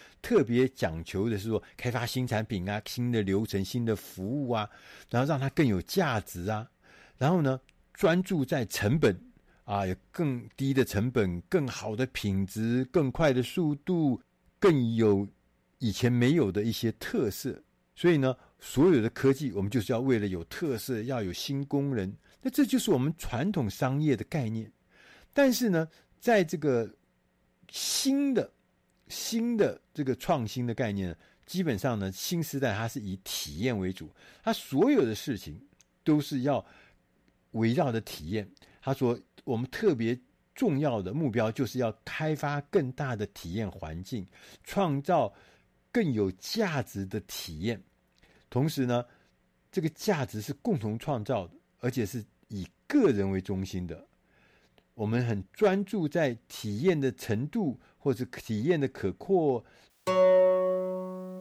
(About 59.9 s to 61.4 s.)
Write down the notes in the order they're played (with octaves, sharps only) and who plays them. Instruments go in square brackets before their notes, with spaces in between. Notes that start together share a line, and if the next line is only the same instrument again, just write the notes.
[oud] F#3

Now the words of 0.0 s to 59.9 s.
特别讲求的是说开发新产品啊、新的流程、新的服务啊，然后让它更有价值啊，然后呢，专注在成本。啊，有更低的成本、更好的品质、更快的速度、更有以前没有的一些特色。所以呢，所有的科技，我们就是要为了有特色，要有新功能。那这就是我们传统商业的概念。但是呢，在这个新的、新的这个创新的概念，基本上呢，新时代它是以体验为主，它所有的事情都是要围绕着体验。他说。我们特别重要的目标就是要开发更大的体验环境，创造更有价值的体验。同时呢，这个价值是共同创造的，而且是以个人为中心的。我们很专注在体验的程度，或者体验的可扩